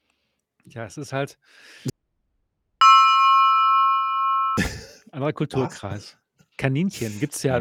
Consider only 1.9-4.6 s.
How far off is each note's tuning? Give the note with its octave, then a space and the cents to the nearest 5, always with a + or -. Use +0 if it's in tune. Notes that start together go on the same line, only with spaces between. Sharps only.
C#6 -45 E6 +0